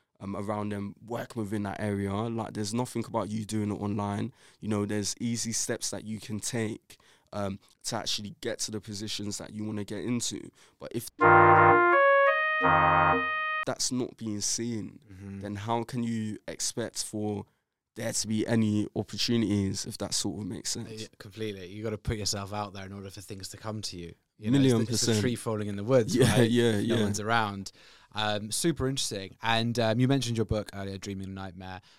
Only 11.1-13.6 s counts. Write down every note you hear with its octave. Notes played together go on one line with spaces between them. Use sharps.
G2 D#3 F4
F4
C#5
D#5
F2 D#3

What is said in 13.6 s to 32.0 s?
that's not being seen mm-hmm. then how can you expect for there to be any opportunities, if that sort of makes sense. Yeah, completely. You got to put yourself out there in order for things to come to you. You know, Million it's the, percent. A tree falling in the woods. Yeah, right? yeah, no yeah. one's around. Um, super interesting. And um, you mentioned your book earlier, Dreaming a Nightmare.